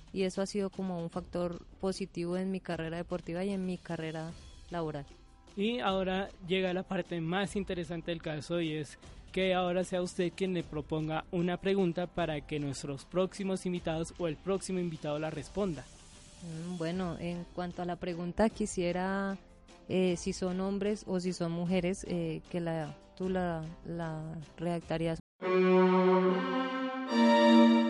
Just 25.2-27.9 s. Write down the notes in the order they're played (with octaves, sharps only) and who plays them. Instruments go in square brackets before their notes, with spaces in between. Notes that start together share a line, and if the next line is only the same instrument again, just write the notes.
[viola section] F#3
C4
A#3 E4 D5 A#5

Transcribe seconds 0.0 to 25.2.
y eso ha sido como un factor positivo en mi carrera deportiva y en mi carrera laboral. Y ahora llega la parte más interesante del caso y es que ahora sea usted quien le proponga una pregunta para que nuestros próximos invitados o el próximo invitado la responda. Mm, Bueno, en cuanto a la pregunta, quisiera eh, si son hombres o si son mujeres, eh, que la, tú la, la redactarías